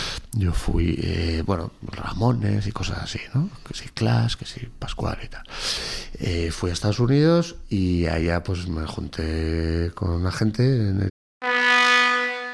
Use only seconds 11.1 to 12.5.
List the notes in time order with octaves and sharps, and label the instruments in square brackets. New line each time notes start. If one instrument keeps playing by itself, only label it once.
[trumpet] B3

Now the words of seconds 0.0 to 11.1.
Yo fui, eh, bueno, Ramones y cosas así, ¿no? Que si Clash, que si Pascual y tal. Eh, fui a Estados Unidos y allá pues me junté con una gente en el